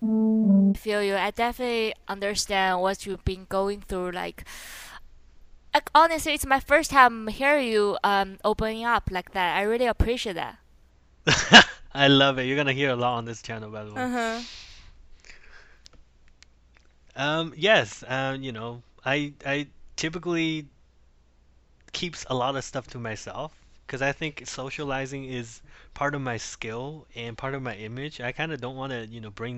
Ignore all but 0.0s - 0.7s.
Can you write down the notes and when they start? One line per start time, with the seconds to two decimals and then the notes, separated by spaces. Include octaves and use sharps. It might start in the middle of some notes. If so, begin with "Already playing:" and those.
0.02 A3
0.43 G3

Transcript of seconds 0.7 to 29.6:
feel you. I definitely understand what you've been going through. Like, like honestly, it's my first time hear you um opening up like that. I really appreciate that. I love it. You're gonna hear a lot on this channel, by the way. Uh huh. Um, yes, um, you know, I I typically keeps a lot of stuff to myself because I think socializing is part of my skill and part of my image. I kind of don't want to, you know, bring